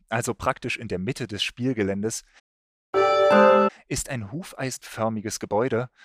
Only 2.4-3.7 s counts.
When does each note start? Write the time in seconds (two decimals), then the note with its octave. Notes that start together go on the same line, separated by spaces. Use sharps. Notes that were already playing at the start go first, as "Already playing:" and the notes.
2.94 G4 A4 D5 G5 E6
3.30 G#3 C5 A5 D#6 F#6 G6